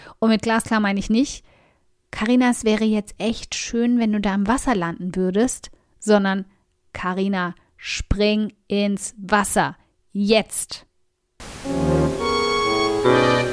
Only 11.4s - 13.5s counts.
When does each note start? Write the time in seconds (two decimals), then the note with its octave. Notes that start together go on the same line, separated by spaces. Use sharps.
11.65 D#2 C3 F3 C#4
12.19 B3 G#4 A#4 C#6
12.61 A2
13.04 G#2 B2 C#4 D5 D#5 G5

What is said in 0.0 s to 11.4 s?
Und mit glasklar meine ich nicht, Carina, es wäre jetzt echt schön, wenn du da im Wasser landen würdest, sondern Carina, spring ins Wasser. Jetzt.